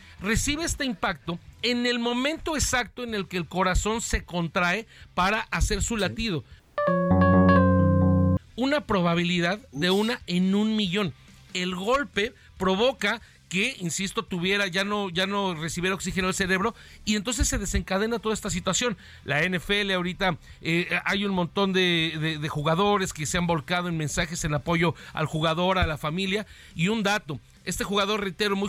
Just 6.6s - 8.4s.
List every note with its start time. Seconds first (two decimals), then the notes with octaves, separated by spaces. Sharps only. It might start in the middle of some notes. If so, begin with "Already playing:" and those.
6.78 D5
6.87 F3 C#5
7.11 F#2
7.21 C#5
7.33 F#2
7.49 C#5
7.56 F#2 C5
7.79 D#3
8.01 F#2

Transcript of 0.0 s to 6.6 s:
recibe este impacto en el momento exacto en el que el corazón se contrae para hacer su latido.